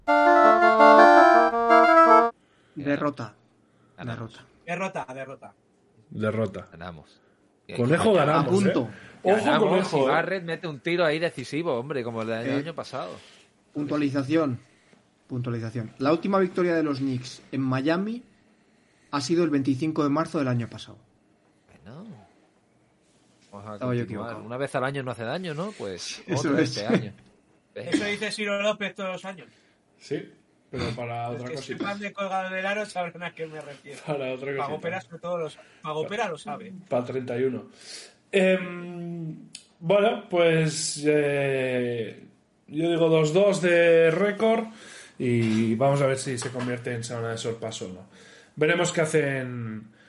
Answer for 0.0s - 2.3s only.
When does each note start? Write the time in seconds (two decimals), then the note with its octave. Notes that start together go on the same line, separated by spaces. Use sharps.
0.08 D4 F5
0.26 F4
0.35 E5
0.44 A3
0.61 A3 F5
0.79 D4 F5
0.97 F4 G5
1.16 E4
1.34 A#3
1.51 A#3
1.70 E4 F5
1.83 F5
1.88 E4
1.96 E5
2.06 A#3 A4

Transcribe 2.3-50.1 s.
Derrota. Derrota. Derrota, derrota. Derrota. Ganamos. Conejo ganamos. A punto. ¿eh? Ojo, Ganamos conejo. y eh. Barrett mete un tiro ahí decisivo, hombre, como el del Eh. año pasado. Puntualización. Puntualización. La última victoria de los Knicks en Miami ha sido el 25 de marzo del año pasado. Bueno. Estaba yo equivocado. Una vez al año no hace daño, ¿no? Pues Eso otra es. este año. Eso dice Ciro López todos los años. Sí, pero para otra que cosita. sepan de colgado del aro sabrán a qué me refiero. Para otra cosita. Pagopera sobre todo los... Pagopera lo sabe. Para 31. Em, bueno, pues eh, yo digo 2-2 de récord y vamos a ver si se convierte en semana de sorpaso o no. Veremos qué hacen